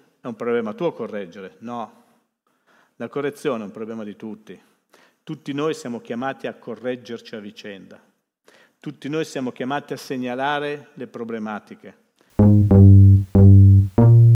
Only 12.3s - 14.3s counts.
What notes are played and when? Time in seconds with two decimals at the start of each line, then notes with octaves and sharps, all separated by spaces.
12.39 G#2
12.71 G2
13.35 G2
13.98 A#2